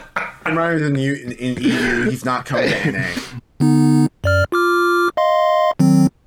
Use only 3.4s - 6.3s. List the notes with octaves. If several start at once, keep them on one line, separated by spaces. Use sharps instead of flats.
D3 B3 D#4
F#2 D5 F6
F4 D6 F6
D#5 F5 C6
D#3 F#3 C4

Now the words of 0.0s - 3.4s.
And Ryan's in, U- in, in EU, he's not coming to NA.